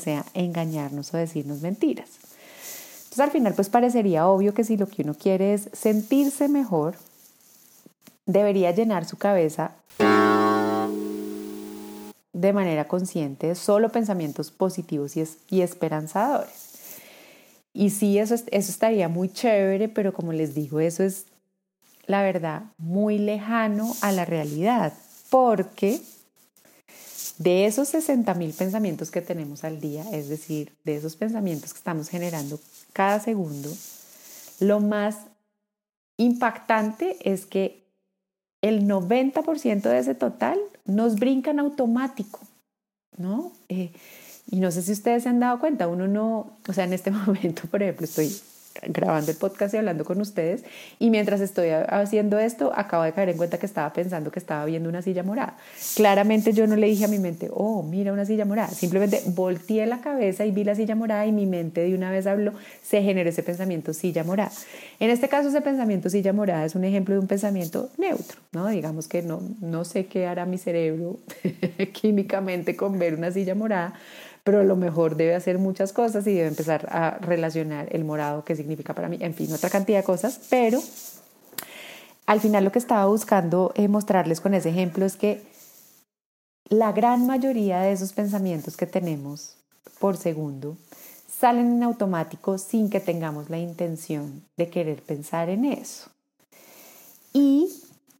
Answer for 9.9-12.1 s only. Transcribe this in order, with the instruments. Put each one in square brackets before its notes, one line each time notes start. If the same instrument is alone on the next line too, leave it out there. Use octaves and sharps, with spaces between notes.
[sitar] A2 [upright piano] G#3 D#4 F#4